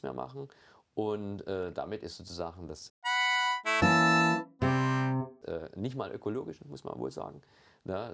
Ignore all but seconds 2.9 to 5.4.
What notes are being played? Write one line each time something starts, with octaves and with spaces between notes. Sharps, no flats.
F#5 B5
A3 E4
E3 A#3 C#4 A5 E6
C3 G3 C4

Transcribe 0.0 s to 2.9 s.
mehr machen. Und äh, damit ist sozusagen das